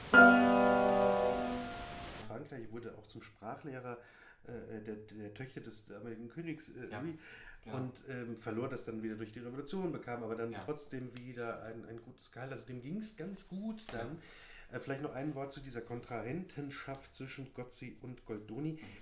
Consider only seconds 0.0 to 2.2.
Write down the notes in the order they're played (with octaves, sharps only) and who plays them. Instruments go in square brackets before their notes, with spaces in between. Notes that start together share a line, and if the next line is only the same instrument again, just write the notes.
[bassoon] B2 [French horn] G3 [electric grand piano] B3 [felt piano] F5 F6